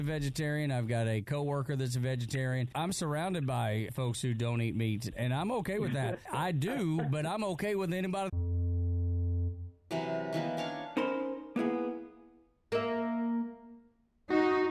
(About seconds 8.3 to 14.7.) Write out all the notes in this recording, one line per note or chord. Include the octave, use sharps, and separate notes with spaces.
F2
C3 E3 F#3
D#3 E3 A#3 B3
C#4 D4 C#5 F5
C#4 D#4 A#4 C5 B5 C6
A#3 B3 E4 G#4
A#3 E5
D#4 F#4